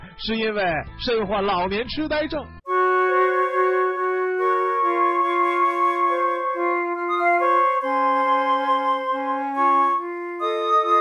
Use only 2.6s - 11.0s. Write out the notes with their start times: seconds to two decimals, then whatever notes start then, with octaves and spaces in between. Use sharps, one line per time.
2.66 F#4 C#5 C#6
3.09 C5
3.52 F#4
3.95 F#4
4.38 A#4 C#5 C#6
4.81 F4
5.25 F4
5.67 F4
6.10 C5
6.53 F4
6.96 F4 F6
7.08 D#6
7.18 F5 F6
7.39 C5 C#5 C#6
7.82 C#4 C5 C6
8.25 C#4
8.68 C5
9.11 C#4
9.53 F4 C#5 C#6
9.97 F4
10.40 A4 D#5 D#6
10.83 F4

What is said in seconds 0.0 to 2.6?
是因为身患老年痴呆症。